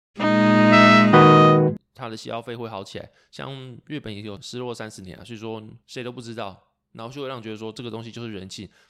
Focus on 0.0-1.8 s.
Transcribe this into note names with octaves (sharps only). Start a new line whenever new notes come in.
A#2 G#3 D#4
E5
D#3 F#4 B4 D#5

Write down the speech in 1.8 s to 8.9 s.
它的消费会好起来？像日本也有失落三十年啊，所以说谁都不知道，然后就会让觉得说这个东西就是人性，